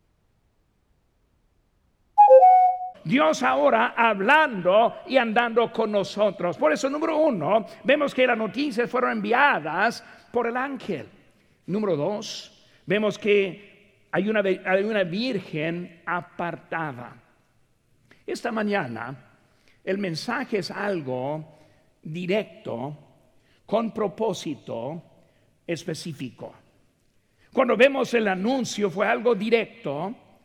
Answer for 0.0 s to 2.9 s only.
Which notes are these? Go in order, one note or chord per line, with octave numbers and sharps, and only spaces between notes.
G#5
C5
F#5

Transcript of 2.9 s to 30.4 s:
Dios ahora hablando y andando con nosotros. Por eso, número uno, vemos que las noticias fueron enviadas por el ángel. Número dos, vemos que hay una, hay una virgen apartada. Esta mañana el mensaje es algo directo, con propósito específico. Cuando vemos el anuncio fue algo directo,